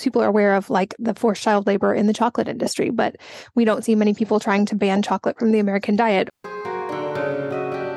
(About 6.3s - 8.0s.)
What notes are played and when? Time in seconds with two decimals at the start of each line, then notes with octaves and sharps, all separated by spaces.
6.44 G#4 C5
6.65 A#3 F#4
6.89 D3 D4
7.15 C#3
7.50 F#4 D#5 E5
7.72 D4 G4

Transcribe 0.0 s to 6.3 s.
people are aware of like the forced child labor in the chocolate industry, but we don't see many people trying to ban chocolate from the American diet.